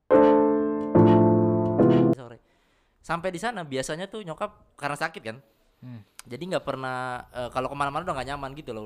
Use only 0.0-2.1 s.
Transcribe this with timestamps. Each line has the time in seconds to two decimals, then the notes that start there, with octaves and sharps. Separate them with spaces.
0.11 A3 D4 A4 C5
0.95 A2 F3 A3 D4
1.78 C3 E3 G#3 B3 F4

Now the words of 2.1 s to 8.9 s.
sore. Sampai di sana biasanya tuh nyokap karena sakit kan. Hmm. Jadi nggak pernah eh, kalau ke mana-mana udah nggak nyaman gitu loh